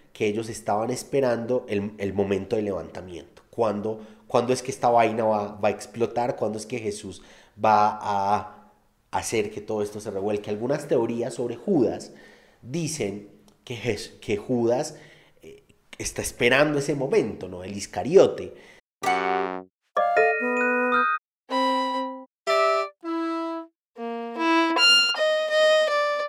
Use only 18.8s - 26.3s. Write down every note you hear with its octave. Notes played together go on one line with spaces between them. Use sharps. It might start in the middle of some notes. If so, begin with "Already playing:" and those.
F#2 G4 F#5
D5 D#5 F5 D6
A4 D#5 F6 A#6 D#7
B3
F#6 D#7
D#6 F6 G6
C4 B5
G4 D5 E5
E4
A#3
E4
F6
D#5
D#5
D5